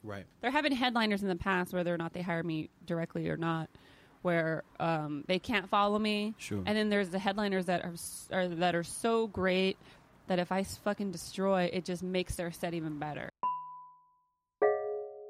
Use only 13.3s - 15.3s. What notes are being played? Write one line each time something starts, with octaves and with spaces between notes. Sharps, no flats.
B5
G#4 C#5 D#5 F5 F#5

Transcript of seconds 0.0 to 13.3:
Right. There have been headliners in the past, whether or not they hire me directly or not, where um, they can't follow me. Sure. And then there's the headliners that are, are that are so great that if I fucking destroy, it just makes their set even better.